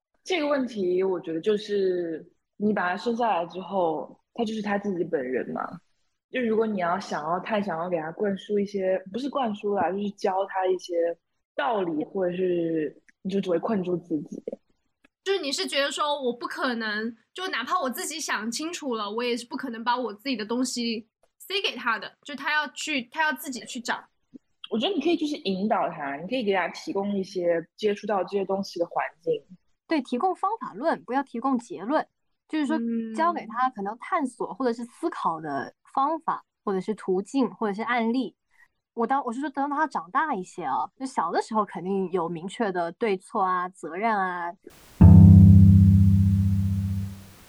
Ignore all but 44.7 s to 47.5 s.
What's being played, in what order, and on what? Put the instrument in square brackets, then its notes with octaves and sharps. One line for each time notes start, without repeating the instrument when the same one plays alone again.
[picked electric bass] E2 G2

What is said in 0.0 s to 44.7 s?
这个问题，我觉得就是你把他生下来之后，他就是他自己本人嘛。就如果你要想要太想要给他灌输一些，不是灌输啦，就是教他一些。道理，或者是你就只会困住自己，就是你是觉得说我不可能，就哪怕我自己想清楚了，我也是不可能把我自己的东西塞给他的，就他要去，他要自己去找。我觉得你可以就是引导他，你可以给他提供一些接触到这些东西的环境，对，提供方法论，不要提供结论，就是说教给他可能探索或者是思考的方法，或者是途径，或者是案例。我当我是说，等他长大一些啊，就小的时候肯定有明确的对错啊、责任啊